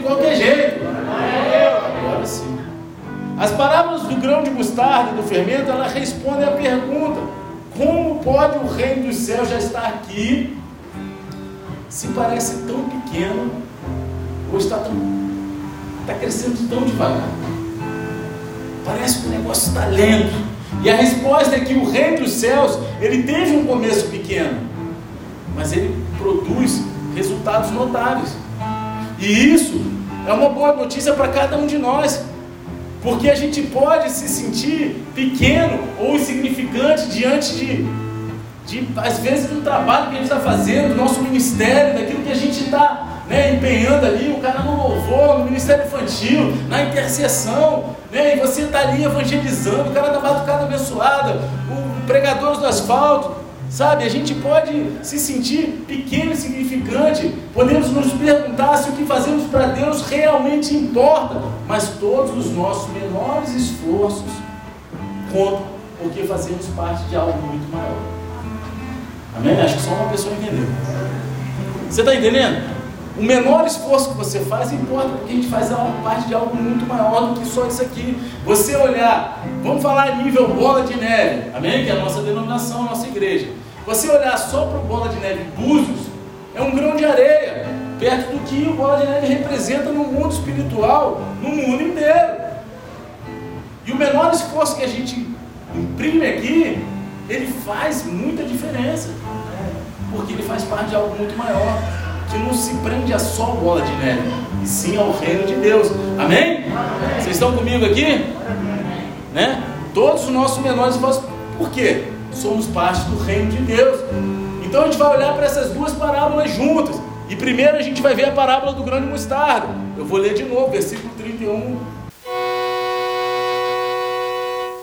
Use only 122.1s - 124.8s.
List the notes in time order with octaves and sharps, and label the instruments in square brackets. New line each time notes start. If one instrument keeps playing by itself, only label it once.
[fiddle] F#4 B4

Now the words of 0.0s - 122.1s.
qualquer jeito. Agora sim. As parábolas do grão de mostarda e do fermento, ela respondem à pergunta: como pode o reino dos céus já estar aqui se parece tão pequeno ou está tão está crescendo tão devagar? Parece que o negócio está lento. E a resposta é que o reino dos céus, ele teve um começo pequeno, mas ele produz resultados notáveis. E isso é uma boa notícia para cada um de nós. Porque a gente pode se sentir pequeno ou insignificante diante de, de às vezes, do trabalho que a gente está fazendo, do nosso ministério, daquilo que a gente está né, empenhando ali, o cara no louvor, no ministério infantil, na intercessão, né, e você está ali evangelizando, o cara da batucada abençoada, o pregador do asfalto, Sabe, a gente pode se sentir pequeno e significante, podemos nos perguntar se o que fazemos para Deus realmente importa, mas todos os nossos menores esforços contam porque fazemos parte de algo muito maior. Amém? Acho que só uma pessoa entendeu. Você está entendendo? O menor esforço que você faz importa, porque a gente faz parte de algo muito maior do que só isso aqui. Você olhar, vamos falar nível bola de neve, amém? Que é a nossa denominação, a nossa igreja. Você olhar só para o bola de neve Búzios, é um grão de areia, perto do que o bola de neve representa no mundo espiritual, no mundo inteiro. E o menor esforço que a gente imprime aqui, ele faz muita diferença, porque ele faz parte de algo muito maior que não se prende a só bola de neve, e sim ao reino de Deus. Amém? Amém. Vocês estão comigo aqui? Né? Todos os nossos menores esforços. Por quê? Somos parte do reino de Deus. Então a gente vai olhar para essas duas parábolas juntas. E primeiro a gente vai ver a parábola do grande mostarda. Eu vou ler de novo, versículo 31